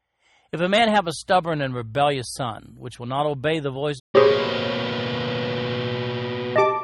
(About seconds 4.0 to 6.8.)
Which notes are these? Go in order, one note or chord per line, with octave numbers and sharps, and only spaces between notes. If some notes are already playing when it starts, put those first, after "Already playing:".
B2 A#3 G4 G#4 C5 C#5 B5
G4 D#5 A5 D6